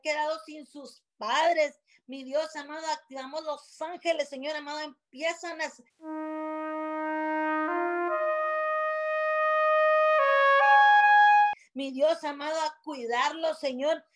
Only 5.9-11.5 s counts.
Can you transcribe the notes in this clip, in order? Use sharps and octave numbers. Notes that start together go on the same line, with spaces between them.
D#4
F4
D#5
C#5
G#5
G#5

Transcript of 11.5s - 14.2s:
mi Dios amado, a cuidarlos, Señor.